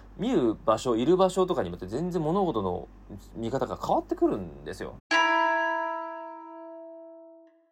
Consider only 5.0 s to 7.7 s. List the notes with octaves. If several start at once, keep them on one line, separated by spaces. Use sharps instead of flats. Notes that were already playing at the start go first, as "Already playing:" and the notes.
E4 A#5 B5